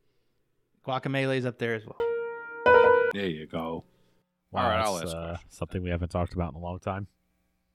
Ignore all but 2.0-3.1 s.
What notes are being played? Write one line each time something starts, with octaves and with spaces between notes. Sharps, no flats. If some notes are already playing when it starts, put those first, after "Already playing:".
Already playing: A#4
B4
A#4
B4